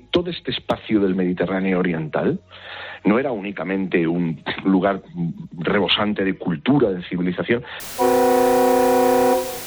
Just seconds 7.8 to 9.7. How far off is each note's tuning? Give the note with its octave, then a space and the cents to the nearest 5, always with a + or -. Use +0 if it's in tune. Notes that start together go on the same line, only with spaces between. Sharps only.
C4 -25 F#4 +0 B4 -30